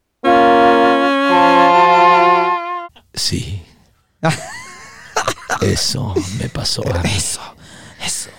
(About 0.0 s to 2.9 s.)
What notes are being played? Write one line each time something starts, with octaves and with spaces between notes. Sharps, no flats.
A#3 C#4 F4
F3 F4 A5
F#4